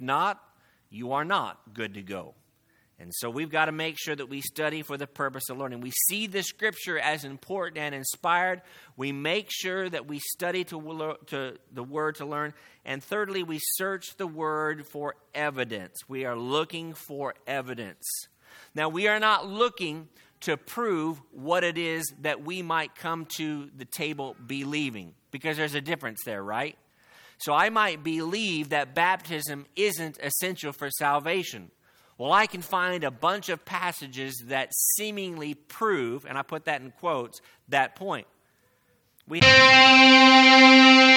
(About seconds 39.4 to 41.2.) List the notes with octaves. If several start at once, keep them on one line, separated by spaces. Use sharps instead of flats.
C4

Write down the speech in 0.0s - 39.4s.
not, you are not good to go. And so we've got to make sure that we study for the purpose of learning. We see the scripture as important and inspired. We make sure that we study to, to the word to learn. And thirdly, we search the word for evidence. We are looking for evidence. Now, we are not looking to prove what it is that we might come to the table believing, because there's a difference there, right? So I might believe that baptism isn't essential for salvation. Well, I can find a bunch of passages that seemingly prove, and I put that in quotes, that point. We